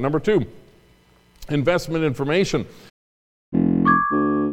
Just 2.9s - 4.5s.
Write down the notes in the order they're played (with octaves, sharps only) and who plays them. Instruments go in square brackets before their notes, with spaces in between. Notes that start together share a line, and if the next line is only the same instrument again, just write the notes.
[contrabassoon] F1
[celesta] C#6 D6 G#6
[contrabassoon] D2